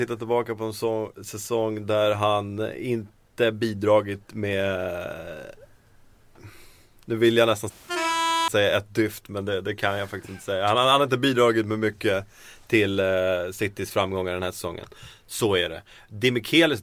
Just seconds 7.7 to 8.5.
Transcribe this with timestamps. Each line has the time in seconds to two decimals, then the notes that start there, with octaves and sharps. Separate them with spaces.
7.90 F4
7.96 E4